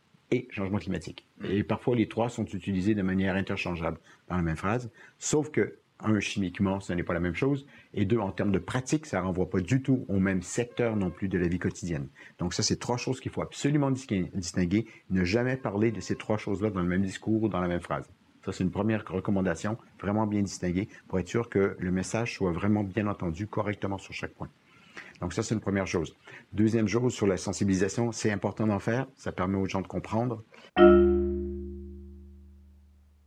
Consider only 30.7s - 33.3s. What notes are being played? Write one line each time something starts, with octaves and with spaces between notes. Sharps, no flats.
D2 G3 D4 F4 D#5 E6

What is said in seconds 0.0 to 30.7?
et changement climatique. Et parfois, les trois sont utilisés de manière interchangeable dans la même phrase, sauf que un, chimiquement, ce n'est pas la même chose, et deux, en termes de pratique, ça renvoie pas du tout au même secteur non plus de la vie quotidienne. Donc ça, c'est trois choses qu'il faut absolument distinguer, ne jamais parler de ces trois choses-là dans le même discours ou dans la même phrase. Ça, c'est une première recommandation, vraiment bien distinguée, pour être sûr que le message soit vraiment bien entendu correctement sur chaque point. Donc ça, c'est une première chose. Deuxième chose, sur la sensibilisation, c'est important d'en faire, ça permet aux gens de comprendre,